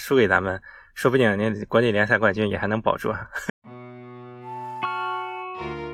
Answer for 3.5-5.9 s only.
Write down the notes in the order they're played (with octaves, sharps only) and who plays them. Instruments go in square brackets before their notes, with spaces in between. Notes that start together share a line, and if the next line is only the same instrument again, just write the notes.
[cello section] B2
[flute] A5
[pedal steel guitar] F#4 C#6 F6
[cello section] D2 F4 A#4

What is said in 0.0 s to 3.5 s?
输给咱们，说不定那国内联赛冠军也还能保住，